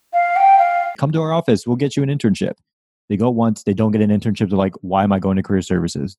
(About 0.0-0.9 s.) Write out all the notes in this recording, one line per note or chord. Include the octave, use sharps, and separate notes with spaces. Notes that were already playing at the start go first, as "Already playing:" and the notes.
F5
G5
F5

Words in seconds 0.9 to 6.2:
Come to our office, we'll get you an internship. They go once, they don't get an internship. They're like, why am I going to career services?